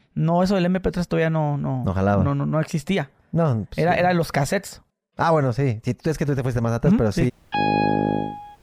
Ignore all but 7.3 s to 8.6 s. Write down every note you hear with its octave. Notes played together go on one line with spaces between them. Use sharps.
G#1 G#5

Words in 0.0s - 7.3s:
no, eso del MP3 todavía no, no, No jalaba. no, no, no existía. No, pues, Era, era los cassettes. Ah, bueno, sí. Sí, tú es que tú te fuiste más atrás, pero sí.